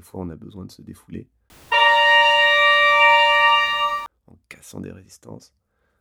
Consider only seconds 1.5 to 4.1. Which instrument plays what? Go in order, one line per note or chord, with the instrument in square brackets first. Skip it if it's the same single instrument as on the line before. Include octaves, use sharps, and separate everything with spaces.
[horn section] D5 A#5